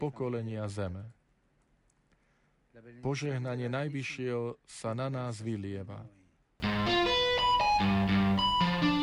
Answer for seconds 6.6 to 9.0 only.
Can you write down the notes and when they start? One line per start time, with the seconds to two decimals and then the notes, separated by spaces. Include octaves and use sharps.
6.63 G#2
6.86 F4
7.06 B4
7.39 B5
7.61 G#5
7.80 G2
8.09 G2
8.39 B5
8.61 F3
8.82 D4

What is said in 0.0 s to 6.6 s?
pokolenia zeme. Požehnanie Najvyššieho sa na nás vylieva,